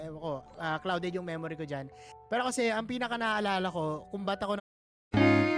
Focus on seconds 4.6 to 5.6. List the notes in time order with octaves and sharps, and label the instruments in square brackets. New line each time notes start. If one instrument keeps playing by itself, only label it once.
[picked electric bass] G#2 C#4 [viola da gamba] D#4 F4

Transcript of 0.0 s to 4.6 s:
ewan ko, ah, clouded yung memory ko dyan. Pero kasi, ang pinaka naaalala ko, kung ba't ako